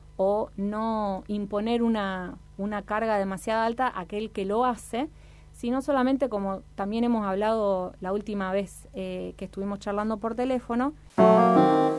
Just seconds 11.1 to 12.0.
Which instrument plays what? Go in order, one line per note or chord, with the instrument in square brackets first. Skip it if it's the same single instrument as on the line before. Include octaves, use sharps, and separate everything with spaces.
[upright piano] F#3 [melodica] A3
[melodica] A#3
[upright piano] D#3 [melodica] C4